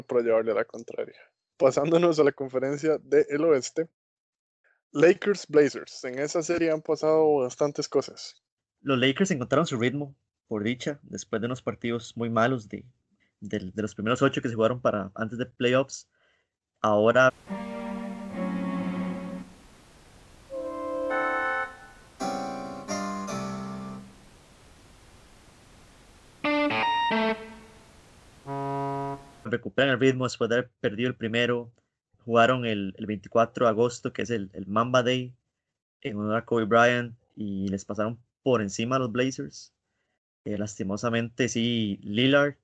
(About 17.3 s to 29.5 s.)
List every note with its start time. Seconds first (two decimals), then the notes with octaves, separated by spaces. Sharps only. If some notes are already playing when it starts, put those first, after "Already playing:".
17.49 G3 A#3
18.31 A2 F3 F#3 C4 C#4
20.51 D4 E4 C5
21.10 C4 A4 F#5
22.20 C#3 G3 B3 C4 E4 G4
22.88 G2 D4 F4 D#5 C6
23.28 C2 C3 A3 A4 D5 D#6
26.45 D4
26.71 A2
26.83 A#5
27.12 A3
28.46 C#3